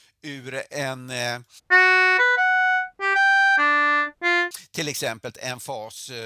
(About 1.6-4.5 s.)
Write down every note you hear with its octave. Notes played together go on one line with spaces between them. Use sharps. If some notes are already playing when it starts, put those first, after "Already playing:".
F#4
B4
F#5
G4
G5
D4
F4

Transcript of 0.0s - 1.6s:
ur en eh,